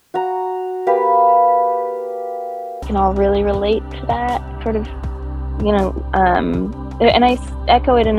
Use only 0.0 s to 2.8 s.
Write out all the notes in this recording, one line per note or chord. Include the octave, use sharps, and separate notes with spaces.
F#4 A#5
A#3 G4 B4